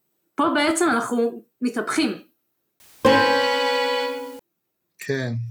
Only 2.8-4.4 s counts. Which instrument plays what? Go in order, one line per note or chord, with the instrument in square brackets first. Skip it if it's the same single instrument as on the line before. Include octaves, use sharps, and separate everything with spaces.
[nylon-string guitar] C4 C5 [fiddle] C#4 B4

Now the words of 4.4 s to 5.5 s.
כן.